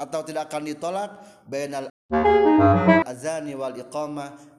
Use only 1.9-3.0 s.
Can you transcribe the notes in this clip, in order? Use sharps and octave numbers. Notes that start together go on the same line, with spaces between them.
D#2
G#4
D#4
G2
F#3
E4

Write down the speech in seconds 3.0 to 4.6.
azani wal iqamah